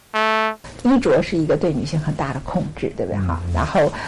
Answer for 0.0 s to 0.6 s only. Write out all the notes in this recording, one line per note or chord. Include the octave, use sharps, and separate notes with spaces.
A3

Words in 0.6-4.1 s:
衣着是一个对女性很大的控制，对不对哈？然后